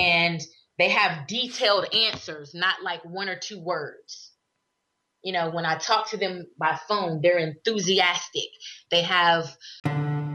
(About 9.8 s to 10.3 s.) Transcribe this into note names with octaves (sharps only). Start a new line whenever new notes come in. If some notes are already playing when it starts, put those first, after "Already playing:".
D3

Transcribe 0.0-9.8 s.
And they have detailed answers, not like one or two words. You know, when I talk to them by phone, they're enthusiastic. They have,